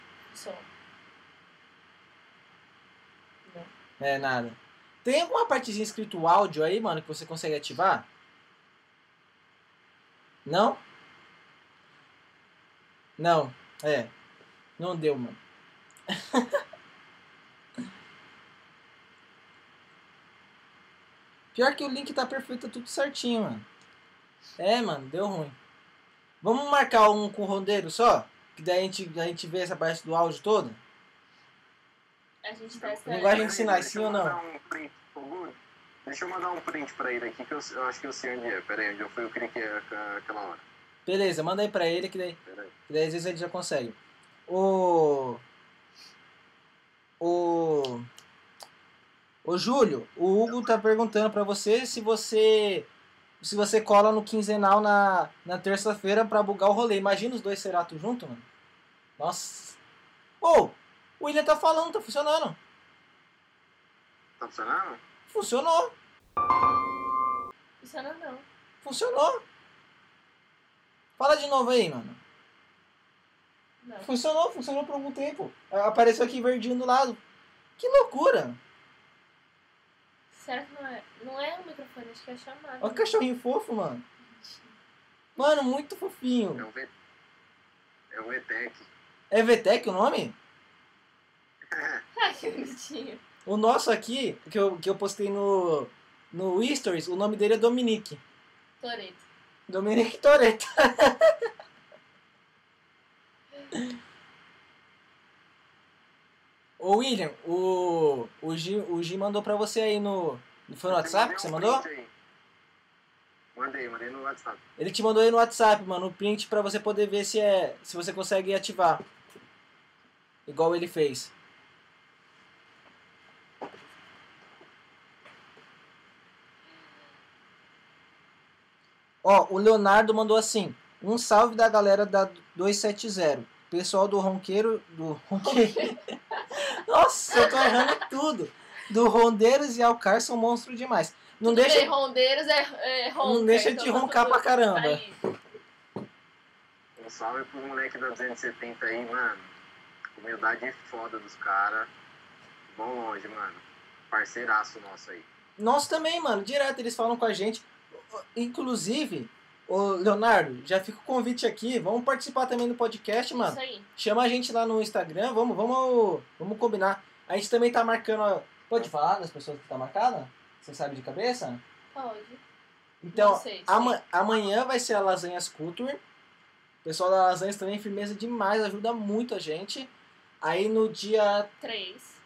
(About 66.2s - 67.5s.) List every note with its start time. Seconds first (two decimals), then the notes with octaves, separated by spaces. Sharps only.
66.37 D6
66.50 C6
66.63 D6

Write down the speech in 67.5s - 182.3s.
Funciona não. funcionou. Fala de novo aí, mano. Não. Funcionou, funcionou por algum tempo. Apareceu aqui verdinho do lado. Que loucura! Será que não é? Não é o microfone, acho que é a chamada. Olha que cachorrinho fofo, mano. Mano, muito É fofinho. V. É o VTEC. É VTEC o nome? Ai, que bonitinho. O nosso aqui, que eu, que eu postei no, no Stories, o nome dele é Dominique. Toreto. Dominique Toretto. Ô William, o, o, Gi, o Gi mandou pra você aí no. Foi no WhatsApp que você um mandou? Mandei, mandei no WhatsApp. Ele te mandou aí no WhatsApp, mano, o print pra você poder ver se é. se você consegue ativar. Igual ele fez. Ó, o Leonardo mandou assim: um salve da galera da 270. Pessoal do Ronqueiro. Do Ronqueiro. Nossa, eu tô errando tudo. Do Rondeiros e Alcar são monstros demais. Não Tudo deixa, bem, rondeiros é, é ronca, não deixa então de tá roncar pra caramba. aí. Um salve pro moleque da 270 aí, mano. Humildade foda dos caras. Vão longe, mano. Parceiraço nosso aí. Nós também, mano. Direto eles falam com a gente. Inclusive, ô Leonardo, já fica o convite aqui. Vamos participar também do podcast, mano. Isso aí. Chama a gente lá no Instagram. Vamos, vamos, vamos combinar. A gente também tá marcando. ó, Pode falar das pessoas que tá marcada? Você sabe de cabeça? Pode. Então, Não sei, ama- amanhã vai ser a Lasanhas Culture. O pessoal da Lasanhas também, firmeza demais, ajuda muito a gente. Aí no dia, Três.